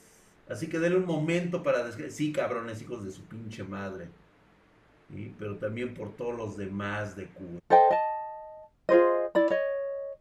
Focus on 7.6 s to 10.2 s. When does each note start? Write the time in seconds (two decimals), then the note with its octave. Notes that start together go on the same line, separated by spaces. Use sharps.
7.70 A4 C5 D#5 G5
7.90 D#5 A5
8.89 F4 G#4 C5 D#5
9.35 E4 D5 B5
9.50 C#5 D#5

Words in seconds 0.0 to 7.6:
Así que denle un momento para decir, sí, cabrones, hijos de su pinche madre. Pero también por todos los demás de Q.